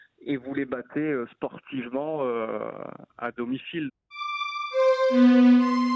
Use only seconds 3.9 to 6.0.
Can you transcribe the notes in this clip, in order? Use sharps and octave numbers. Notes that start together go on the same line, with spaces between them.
D6
C5
B3
C6